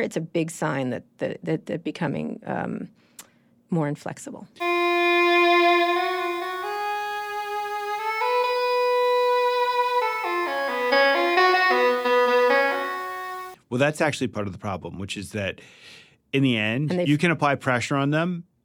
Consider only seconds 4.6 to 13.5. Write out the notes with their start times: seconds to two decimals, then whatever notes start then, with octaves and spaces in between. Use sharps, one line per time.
4.61 F4
5.96 F#4
6.19 F4
6.41 F#4
6.63 G#4
7.99 A4
8.21 B4
8.44 B4
10.01 A4
10.24 F4
10.47 C#4
10.69 B3
10.92 C#4
11.15 F4
11.37 F#4
11.54 F#4
11.71 B3
12.04 B3
12.27 B3
12.50 C#4
12.72 F#4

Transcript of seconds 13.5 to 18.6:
Well, that's actually part of the problem, which is that in the end, you can apply pressure on them,